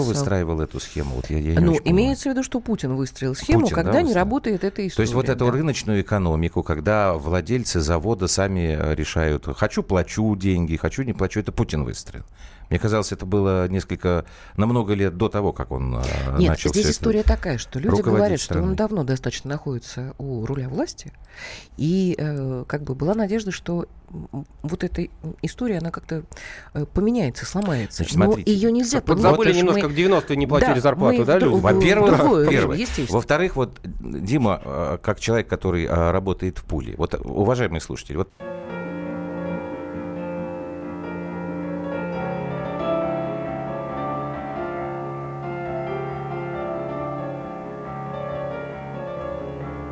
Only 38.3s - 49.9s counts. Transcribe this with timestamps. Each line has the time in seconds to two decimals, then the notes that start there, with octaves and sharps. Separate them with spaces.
38.40 F3 C#5
38.63 F2
38.70 A#4
38.85 D3
38.99 C#5
39.06 F2
39.28 F3 A#4
39.37 C#5
39.46 F2 A#4
39.72 D3
39.94 F2
40.16 F3
40.38 F2
40.60 D3
40.82 F2
41.04 F3 A#4
41.26 F2
41.33 A#4
41.48 D3
41.63 C#5
41.70 F2
41.84 C#5
41.91 F3 A#4
42.12 C#2 A#4
42.20 C#5
42.35 C#3
42.50 D5
42.57 C#2 C#5
42.65 D4 D5
42.79 F3 E4 E5
43.01 C#2
43.23 C#3
43.45 C#2
43.67 F3 C#5
43.89 C#2
43.97 D4 D5
44.12 C#3
44.34 C#2
44.49 E5
44.55 F3 F4 F5
44.78 C#2
44.99 C#3
45.21 C#2
45.42 F3 F4 F5
45.65 C#2 E5
45.76 F5
45.87 C#3 G4 G5
46.09 C#2
46.30 F3 F4 F5
46.53 C#2 D5
46.60 E4 E5
46.74 C#3
46.89 D4 D5
46.97 C#2
47.18 F3 C#5
47.40 C#2
47.63 C#3
47.85 C#2
48.06 F3 C#5
48.14 D5
48.20 C#5
48.29 C#2 D5
48.35 C#5
48.50 C#3 A#4
48.72 C#2
48.94 F3 C#5
49.07 D5
49.17 D2 C#5
49.38 C#3
49.61 D2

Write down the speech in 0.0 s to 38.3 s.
кто выстраивал эту схему? Вот я, я не Ну, понимаю. имеется в виду, что Путин выстроил схему, Путин, да, когда не выстроил? работает эта история. То есть вот эту да. рыночную экономику, когда владельцы завода сами э, решают, хочу плачу деньги, хочу не плачу, это Путин выстроил. Мне казалось, это было несколько, на много лет до того, как он э, Нет, начал здесь история такая, что люди говорят, что страной. он давно достаточно находится у руля власти, и э, как бы была надежда, что вот эта история, она как-то э, поменяется, сломается. Значит, Но смотрите, ее нельзя Вот поменять, забыли потому что немножко, мы- в 90-е не платили Да, зарплату, да, люди? Во-первых. Во-вторых, вот Дима, э, как человек, который э, работает в пуле, вот, уважаемые слушатели, вот